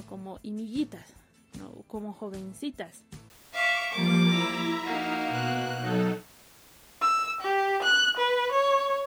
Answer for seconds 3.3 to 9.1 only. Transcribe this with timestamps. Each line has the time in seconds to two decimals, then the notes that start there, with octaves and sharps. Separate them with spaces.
3.52 E5 F5 C#6 D6
3.92 F3 G3 A#3 D6
4.28 E4 E5 A#5
4.84 A#3 D#4 F#4 F5
5.29 B2 F#6
5.80 F#3 D#4 A4
7.01 E6
7.41 G4
7.83 F#6
8.17 B4
8.52 C#5